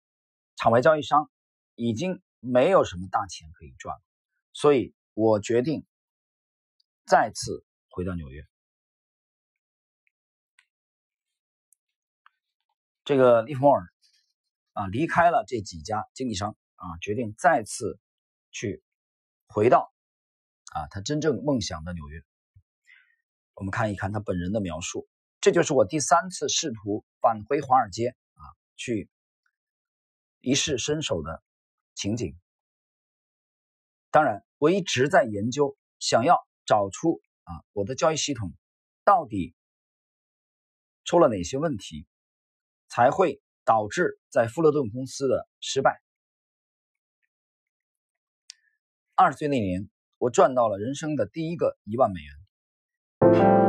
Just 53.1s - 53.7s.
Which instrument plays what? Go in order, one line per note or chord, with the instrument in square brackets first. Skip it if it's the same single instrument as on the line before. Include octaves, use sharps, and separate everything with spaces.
[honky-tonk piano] A2 F3 C4 [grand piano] A3
[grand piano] G3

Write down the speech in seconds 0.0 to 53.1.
场外交易商已经没有什么大钱可以赚，所以我决定再次回到纽约。这个利弗莫尔啊，离开了这几家经纪商啊，决定再次去回到啊他真正梦想的纽约。我们看一看他本人的描述，这就是我第三次试图返回华尔街啊，去一试身手的情景。当然，我一直在研究，想要找出啊我的交易系统到底出了哪些问题，才会导致在富勒顿公司的失败。二十岁那年，我赚到了人生的第一个一万美元，